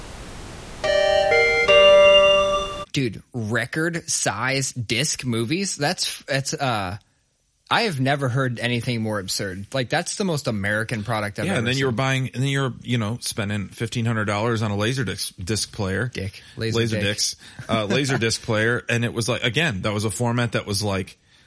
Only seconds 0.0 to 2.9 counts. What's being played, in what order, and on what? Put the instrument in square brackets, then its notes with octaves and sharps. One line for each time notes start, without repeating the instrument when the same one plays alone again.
[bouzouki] G4 [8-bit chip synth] D5 D#5
[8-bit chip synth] A#4 [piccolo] C7
[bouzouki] G3 [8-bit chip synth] D6 [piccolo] F7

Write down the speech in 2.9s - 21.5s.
Dude record size disc movies? That's that's uh i have never heard anything more absurd. Like that's the most american product i've yeah ever and then seen. you were buying and then you're you know spending $1500 on a laser disc, disc player. Dick. Laser laser dick. discs. Uh, laser disc player. And it was like again that was a format that was like